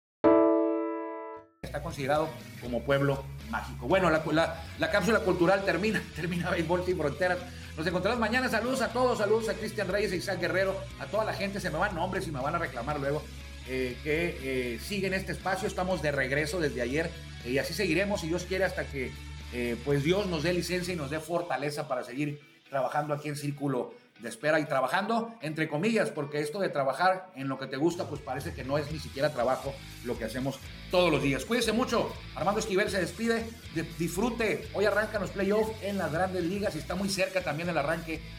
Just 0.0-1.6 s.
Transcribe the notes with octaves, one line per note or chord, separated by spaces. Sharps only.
E4 A4 D5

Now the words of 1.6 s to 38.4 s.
está considerado como pueblo mágico. Bueno, la, la, cápsula cultural termina, termina Béisbol Sin Fronteras. Nos encontramos mañana. Saludos a todos, saludos a Cristian Reyes, e Isaac Guerrero, a toda la gente. Se me van nombres y me van a reclamar luego. Eh, que eh, siguen este espacio. Estamos de regreso desde ayer y así seguiremos, si Dios quiere, hasta que pues Dios nos dé licencia y nos dé fortaleza para seguir trabajando aquí en Círculo de espera y trabajando, entre comillas, porque esto de trabajar en lo que te gusta, pues parece que no es ni siquiera trabajo lo que hacemos todos los días. Cuídese mucho. Armando Esquivel se despide. disfrute. Hoy arrancan los playoffs en las grandes ligas y está muy cerca también el arranque